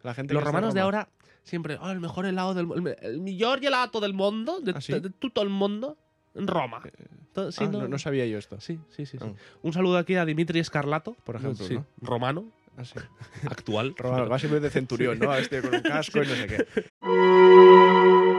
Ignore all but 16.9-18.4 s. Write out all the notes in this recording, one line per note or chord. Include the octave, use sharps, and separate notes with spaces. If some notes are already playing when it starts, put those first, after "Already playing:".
F#3 A#4 B5